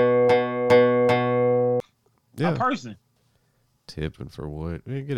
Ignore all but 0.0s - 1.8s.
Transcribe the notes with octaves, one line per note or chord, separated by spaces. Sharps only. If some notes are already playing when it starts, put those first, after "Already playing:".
Already playing: B2
B2
B2
B2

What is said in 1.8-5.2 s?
Yeah, A person. tipping for what? Man, get